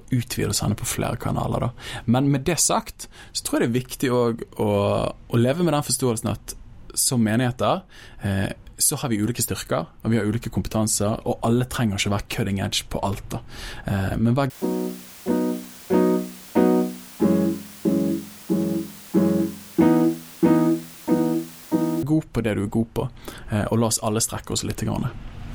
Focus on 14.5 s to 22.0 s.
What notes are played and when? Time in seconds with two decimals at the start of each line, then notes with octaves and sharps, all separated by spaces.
14.62 F#3 B3 D#4
15.26 F#3 B3 D#4
15.90 F#3 B3 D#4
16.55 F#3 B3 D#4
17.20 F#2 E3 G#3 C#4
17.85 F#2 E3 G#3 C#4
18.49 F#2 E3 G#3 C#4
19.14 F#2 E3 G#3 C#4
19.78 E3 B3 D#4
20.43 E3 B3 D#4
21.07 E3 B3 D#4
21.72 E3 B3 D#4